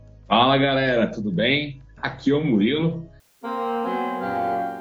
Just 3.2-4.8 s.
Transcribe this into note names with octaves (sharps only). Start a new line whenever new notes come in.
A#3 C4
F#3 B3 C4 C5 G#5
F#2 A#2 G4 F5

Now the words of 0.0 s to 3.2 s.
Fala galera, tudo bem? Aqui é o Murilo.